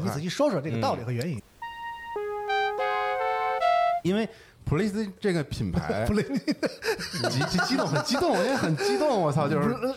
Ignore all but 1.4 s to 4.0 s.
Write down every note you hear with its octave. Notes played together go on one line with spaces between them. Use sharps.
A#5
G#4
G5
G#4 C5 F#5
A4
E5 F5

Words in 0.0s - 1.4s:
对你仔细说说这个道理和原因。